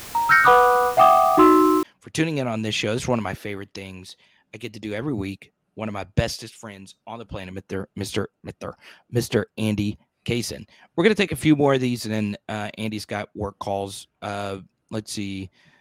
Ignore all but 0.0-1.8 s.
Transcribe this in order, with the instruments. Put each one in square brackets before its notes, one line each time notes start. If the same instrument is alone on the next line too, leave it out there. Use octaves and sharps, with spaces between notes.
[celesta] A#5
E6 F6 G6 A#6 C#7
B4 F#5 B5 D6 D#6 F#6
E5 F#5 G5 D6 D#6
D#4 F#4 C6 E6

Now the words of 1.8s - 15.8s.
for tuning in on this show. This is one of my favorite things I get to do every week. One of my bestest friends on the planet, Mr. Mr. Mr. Mr. Andy Kaysen. We're going to take a few more of these, and then uh, Andy's got work calls. Uh, let's see.